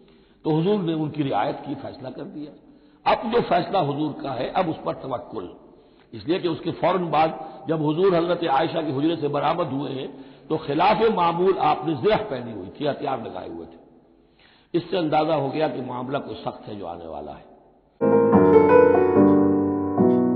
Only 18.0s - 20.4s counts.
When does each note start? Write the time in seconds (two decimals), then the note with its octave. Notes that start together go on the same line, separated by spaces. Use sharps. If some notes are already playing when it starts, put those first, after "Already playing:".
Already playing: A2 E3 G#3 C4 A#4 C5
18.12 A#4
18.32 F#2 D3 F#3 A#4
18.53 A4
18.69 B4
18.74 A#4
18.94 F#4
19.15 G2 D3 G3 A#3
19.97 B2 F#3 B3 E4 F#4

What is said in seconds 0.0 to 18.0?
तो हजूर ने उनकी रियायत की, फैसला कर दिया। अब जो फैसला हजूर का है, अब उस पर तवक्ल इसलिए कि उसके फ़ौरन बाद जब हजूर हज़रत आयशा के हजरे से बरामद हुए हैं तो खिलाफ मामूल आपने जह पहनी हुई थी, हथियार लगाए हुए थे। इससे अंदाज़ा हो गया कि मामला कोई सख्त है जो आने वाला है।